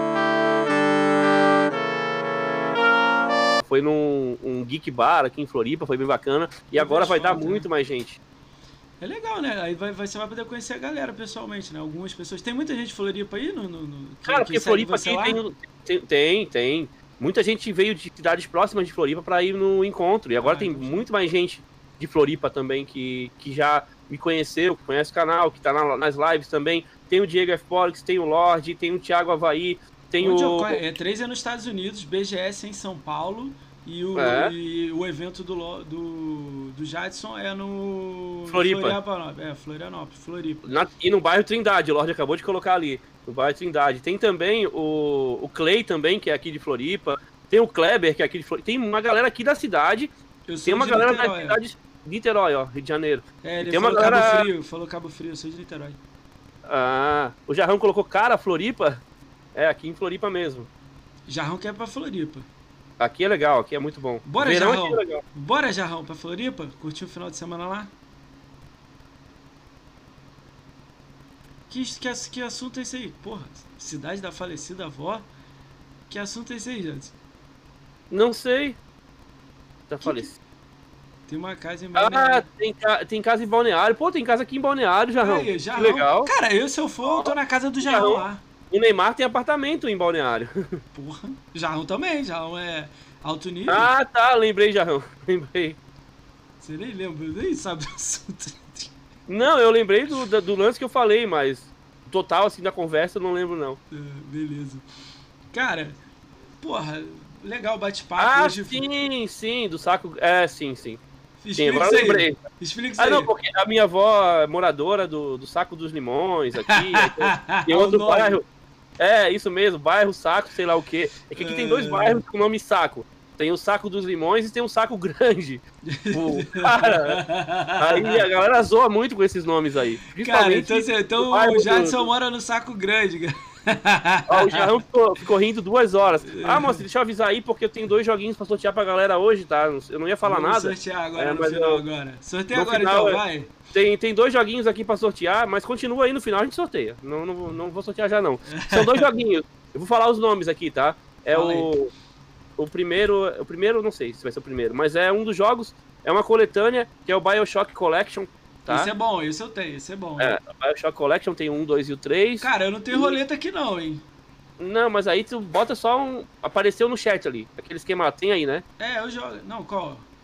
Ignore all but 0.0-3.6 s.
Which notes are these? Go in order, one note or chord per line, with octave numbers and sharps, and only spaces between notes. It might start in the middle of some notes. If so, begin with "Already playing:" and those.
Already playing: D3 A3 E4
G4
D3 G3 D4 A4
G4
C#3 E3 A#3 C#4 E4 A4
A4
F3 A#3 C#4 A#4
D5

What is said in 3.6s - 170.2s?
Foi num um geek bar aqui em Floripa, foi bem bacana. E eu agora vai dar né? muito mais gente. É legal, né? Aí vai, vai, você vai poder conhecer a galera pessoalmente, né? Algumas pessoas. Tem muita gente de Floripa aí no. no, no Cara, porque Floripa aqui tem, tem, tem, tem. Muita gente veio de cidades próximas de Floripa para ir no encontro. E agora ah, tem muito mais gente de Floripa também que, que já me conheceu, conhece o canal, que tá na, nas lives também. Tem o Diego F. Borges, tem o Lorde, tem o Thiago Havaí, tem Onde o. É, três é nos Estados Unidos, BGS em São Paulo. E o, é. e o evento do, do, do Jadson é no. Floripa. Florianópolis. É, Florianópolis, Floripa. Na, e no bairro Trindade, o Lorde acabou de colocar ali. No bairro Trindade. Tem também o, o Clay também, que é aqui de Floripa. Tem o Kleber, que é aqui de Floripa. Tem uma galera aqui da cidade. tem uma galera Niterói, da cidade. de Niterói, ó, Rio de Janeiro. É, ele tem falou uma galera... Cabo Frio, falou Cabo Frio, eu sou de Niterói. Ah, o Jarrão colocou cara Floripa. É, aqui em Floripa mesmo. Jarrão quer é pra Floripa. Aqui é legal, aqui é muito bom. Bora, Verão Jarrão. É legal. Bora, Jarrão, pra Floripa? Curtiu o final de semana lá? Que, que, que assunto é esse aí? Porra, cidade da falecida avó? Que assunto é esse aí, Jadson? Não sei. Tá falecido. Tem uma casa em Ah, Balneário. tem, ca- tem casa em Balneário. Pô, tem casa aqui em Balneário, Jarrão. Aí, Que Jarrão. legal. Cara, eu se eu for, eu tô na casa do Jarrão Jarrão. lá. O Neymar tem apartamento em Balneário. Porra. Jarrão também, Jarrão é alto nível. Ah, tá, lembrei, Jarrão. Lembrei. Você nem lembra, nem sabe o assunto. Não, eu lembrei do, do lance que eu falei, mas total assim da conversa eu não lembro não. É, beleza. Cara, porra, legal o bate-papo. Ah, hoje. sim, sim, do saco. É, sim, sim. Sim, agora eu lembrei. Explica isso Ah, não, porque a minha avó é moradora do, do Saco dos Limões aqui. tem, outro bairro. É, isso mesmo, bairro Saco, sei lá o quê. É que aqui tem dois É. bairros com o nome Saco. Tem o Saco dos Limões e tem um Saco Grande. Pô, cara, aí a galera zoa muito com esses nomes aí. Cara, então, então o o Jadson do- mora no saco grande, cara. Ó, o Jarrão ficou, ficou rindo duas horas. Ah, moça, deixa eu avisar aí, porque eu tenho dois joguinhos pra sortear pra galera hoje, tá? Eu não ia falar Vamos nada. sortear agora É, no final eu- agora. Sorteia agora final, então, é- vai. Tem, tem dois joguinhos aqui pra sortear, mas continua aí no final a gente sorteia. Não, não, vou- não vou sortear já, não. São dois joguinhos. Eu vou falar os nomes aqui, tá? É Fala o. O primeiro. O primeiro, não sei se vai ser o primeiro, mas é um dos jogos. É uma coletânea, que é o Bioshock Collection, tá? Esse é bom, esse eu tenho, esse é bom. É, o Bioshock Collection tem um, dois e o três. Cara, eu não tenho roleta aqui não, hein. Não, mas aí tu bota só um. Apareceu no chat ali. Aquele esquema tem aí, né? É, eu jogo. Não, qual?